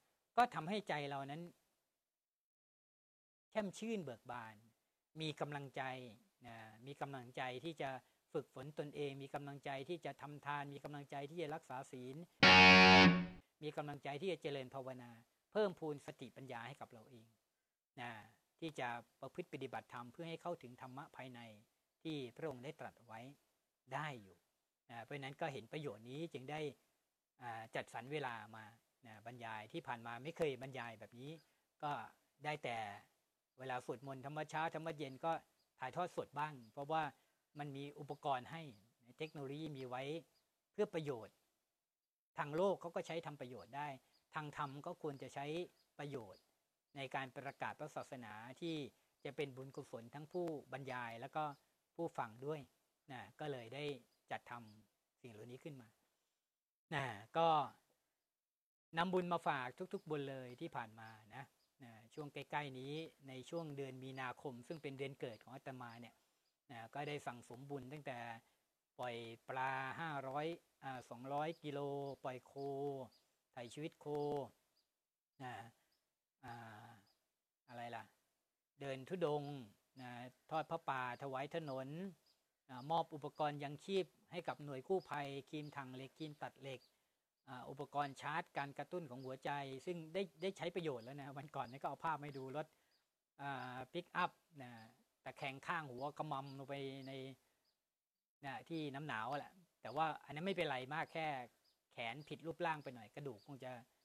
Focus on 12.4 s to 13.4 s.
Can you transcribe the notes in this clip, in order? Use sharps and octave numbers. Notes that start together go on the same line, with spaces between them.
F#2 C#4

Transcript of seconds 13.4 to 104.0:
มีกำลังใจที่จะเจริญภาวนาเพิ่มพูนสติปัญญาให้กับเราเองนะที่จะประพฤติปฏิบัติธรรมเพื่อให้เข้าถึงธรรมะภายในที่พระองค์ได้ตรัสไว้ได้อยู่เพราะนั้นก็เห็นประโยชน์นี้จึงได้จัดสรรเวลามานะบรรยายที่ผ่านมาไม่เคยบรรยายแบบนี้ก็ได้แต่เวลาสวดมนต์ธรรมชาธรรมเย็นก็ถ่ายทอดสดบ้าง เพราะว่ามันมีอุปกรณ์ให้เทคโนโลยีมีไว้เพื่อประโยชน์ทางโลกเขาก็ใช้ทำประโยชน์ได้ทางธรรมก็ควรจะใช้ประโยชน์ในการประกาศพระศาสนาที่จะเป็นบุญกุศลทั้งผู้บรรยายแล้วก็ผู้ฟังด้วยนะก็เลยได้จัดทำสิ่งเหล่านี้ขึ้นมานะก็นำบุญมาฝากทุก ๆ บุญเลยที่ผ่านมานะนะช่วงใกล้ๆนี้ในช่วงเดือนมีนาคม ซึ่งเป็นเดือนเกิดของอาตมาเนี่ยนะก็ได้สั่งสมบุญตั้งแต่ปล่อยปลาห้าร้อยอ่าสองร้อยกิโลปล่อยโคไถ่ชีวิตโคนะอ่าอะไรล่ะเดินทุดงนะทอดพระป่าถวายถนนมอบอุปกรณ์ยังชีพให้กับหน่วยกู้ภัยครีมถังเหล็กครีมตัดเหล็กอุปกรณ์ชาร์จ การกระตุ้นของหัวใจซึ่งได้ได้ใช้ประโยชน์แล้วนะวันก่อนนี่ก็เอาภาพให้ดูรถปิกอัพนะแต่แข็งข้างหัวกระมำลงไปในนะที่น้ำหนาวแหละแต่ว่าอันนั้นไม่เป็นไรมากแค่แขนผิดรูปร่างไปหน่อยกระดูกคงจะ